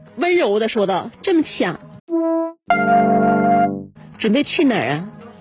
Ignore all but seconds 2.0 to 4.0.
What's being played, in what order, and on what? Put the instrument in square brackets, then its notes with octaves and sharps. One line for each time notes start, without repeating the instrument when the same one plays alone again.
[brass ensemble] E4
[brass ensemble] G1 G2 A3 [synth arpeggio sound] F5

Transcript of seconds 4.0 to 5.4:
准备去哪儿啊？”